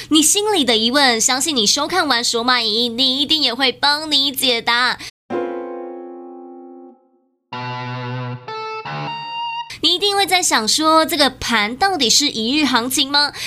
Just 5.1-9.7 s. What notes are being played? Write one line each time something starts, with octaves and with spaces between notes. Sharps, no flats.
C4 C#4 F4 A4 B4
B2
A4
D2
A#5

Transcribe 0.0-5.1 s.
你心里的疑问，相信你收看完索马影音，你一定也会帮你解答。